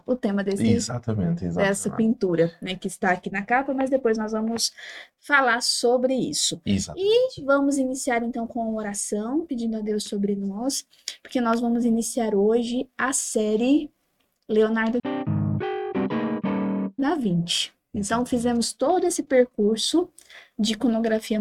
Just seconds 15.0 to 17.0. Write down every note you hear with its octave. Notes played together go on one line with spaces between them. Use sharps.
C4 D4 G4
C#2 G#2 D#3
F#4 G#4 G5
G3 B3 C4 D4 F#4 G4
A3 A#3 D#4 G#4 B4
G3 A#3 C#4 D#4 A4 B4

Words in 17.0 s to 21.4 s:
da Vinci. Então fizemos todo esse percurso de iconografia